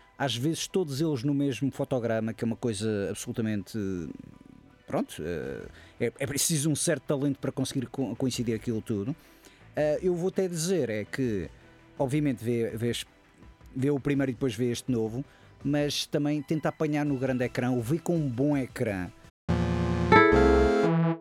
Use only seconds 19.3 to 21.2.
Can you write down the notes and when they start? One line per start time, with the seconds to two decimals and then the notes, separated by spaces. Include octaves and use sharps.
19.49 E2 A#2 F3
20.12 E4 G#4 A4
20.32 C2 A3 C4 F5
20.83 E3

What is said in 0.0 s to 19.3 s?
às vezes todos eles no mesmo fotograma, que é uma coisa absolutamente. Pronto, uh, é, é, preciso um certo talento para conseguir co coincidir aquilo tudo. eu vou até dizer é que obviamente vê, vê, vê o primeiro e depois vê este novo, mas também tenta apanhar no grande ecrã, ou vê com um bom ecrã,